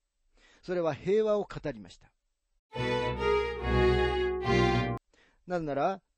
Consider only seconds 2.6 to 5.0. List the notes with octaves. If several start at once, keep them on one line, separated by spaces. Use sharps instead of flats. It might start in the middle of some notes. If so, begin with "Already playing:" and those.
C2 B2 A4 B4
G#4 A#4
C2 B2 F#4 G#4
B1 A#2 F4 G4